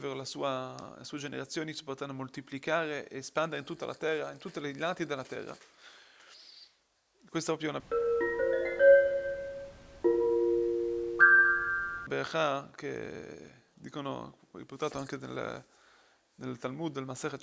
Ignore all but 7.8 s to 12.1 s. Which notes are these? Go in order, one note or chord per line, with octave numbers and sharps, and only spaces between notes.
A#4
F4
C5
D#5
F#5
C#5
F4 A#4
D6 F6 G6 G#6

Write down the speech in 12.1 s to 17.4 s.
beracha che dicono, riportato anche nel, nel Talmud del Masechet